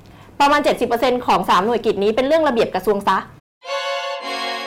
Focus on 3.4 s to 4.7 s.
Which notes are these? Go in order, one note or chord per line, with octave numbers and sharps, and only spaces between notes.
C5 C#5 F5 A5 C#6 F#6
A#3 C#4 F#4 C5 G#6 C7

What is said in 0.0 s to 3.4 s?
ประมาณ 70%ของ 3 หน่วยกิจนี้เป็นเรื่องระเบียบกระทรวงซะ